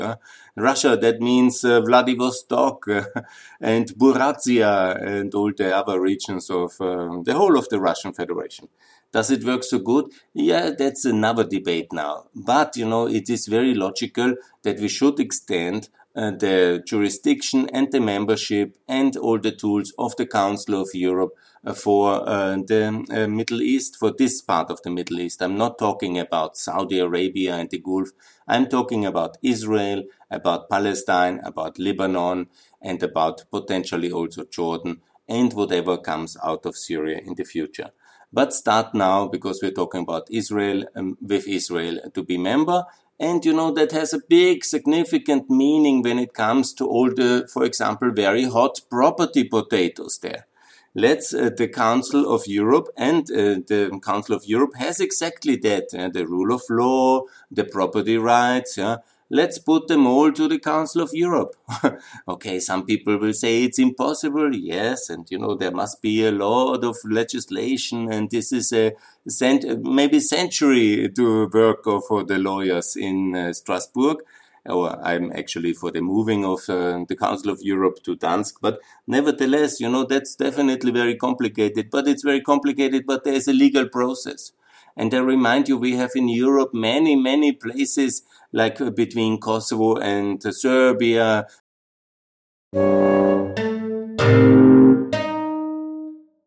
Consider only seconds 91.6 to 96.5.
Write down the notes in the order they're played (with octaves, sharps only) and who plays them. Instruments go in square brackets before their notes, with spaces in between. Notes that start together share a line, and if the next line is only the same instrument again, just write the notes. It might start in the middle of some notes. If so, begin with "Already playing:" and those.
[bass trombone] G2 [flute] C#5
[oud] A3
A2 C3 D#3
D#4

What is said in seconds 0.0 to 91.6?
Uh, Russia, that means uh, Vladivostok uh, and Buryatia and all the other regions of uh, the whole of the Russian Federation. Does it work so good? Yeah, that's another debate now. But, you know, it is very logical that we should extend the jurisdiction and the membership and all the tools of the Council of Europe uh, for uh, the uh, Middle East, for this part of the Middle East. I'm not talking about Saudi Arabia and the Gulf. I'm talking about Israel, about Palestine, about Lebanon, and about potentially also Jordan and whatever comes out of Syria in the future. But start now because we're talking about Israel um, with Israel to be member and you know, that has a big significant meaning when it comes to all the, for example, very hot property potatoes there. Let's, uh, the Council of Europe and uh, the Council of Europe has exactly that, uh, the rule of law, the property rights, yeah, let's put them all to the Council of Europe. okay, some people will say it's impossible. Yes, and you know, there must be a lot of legislation, and this is a cent- maybe century to work for the lawyers in uh, Strasbourg. Or I'm actually for the moving of uh, the Council of Europe to Gdansk, but nevertheless, you know, that's definitely very complicated, but it's very complicated, but there's a legal process. And I remind you, we have in Europe many, many places like uh, between Kosovo and Serbia.